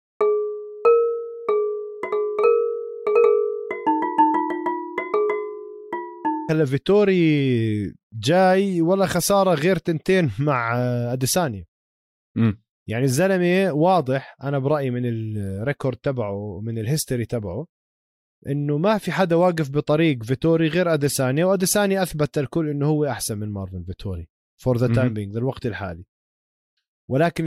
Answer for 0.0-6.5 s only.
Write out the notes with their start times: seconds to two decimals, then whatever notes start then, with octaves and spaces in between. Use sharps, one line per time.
0.21 G#4
0.85 A#4
1.49 G#4
2.03 F#4
2.12 G#4
2.38 G#4
2.44 A#4
3.07 G#4
3.15 A#4
3.24 G#4
3.71 F#4
3.87 D#4
4.02 F4
4.18 D#4
4.34 F4
4.50 F4
4.66 F4
4.98 F#4
5.14 G#4
5.30 F#4
5.93 F4
6.25 D#4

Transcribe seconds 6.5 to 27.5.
هلا فيتوري جاي ولا خسارة غير تنتين مع أديسانيا. امم يعني الزلمة واضح. أنا برأيي من ال record تبعه ومن ال history تبعه. إنه ما في حدا واقف بطريق فيتوري غير أديسانيا وأديسانيا أثبت الكل إنه هو أحسن من مارفن فيتوري for the time being للوقت الحالي. ولكن